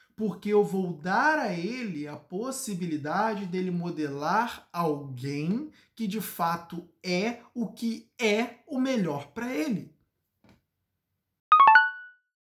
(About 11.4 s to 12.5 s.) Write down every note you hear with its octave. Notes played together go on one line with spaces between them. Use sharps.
D#6
C#6
A5
F#6